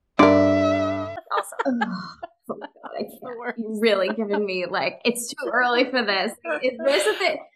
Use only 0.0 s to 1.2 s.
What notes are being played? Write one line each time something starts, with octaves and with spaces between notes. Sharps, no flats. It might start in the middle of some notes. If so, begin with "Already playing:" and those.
G2 D3 A#4 D5 E5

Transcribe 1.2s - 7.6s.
Also, oh my god, I the can't. worst. You really giving me like it's too early for this. Is this a thing?